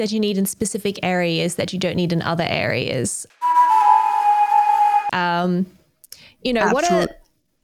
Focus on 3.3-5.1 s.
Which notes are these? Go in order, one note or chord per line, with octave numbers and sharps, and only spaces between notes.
B5
B5
A5
G#5
A5
G#5